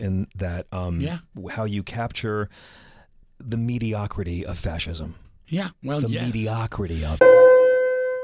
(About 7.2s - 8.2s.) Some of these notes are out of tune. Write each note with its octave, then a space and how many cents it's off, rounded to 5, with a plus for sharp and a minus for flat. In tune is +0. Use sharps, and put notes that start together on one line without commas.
C5 -45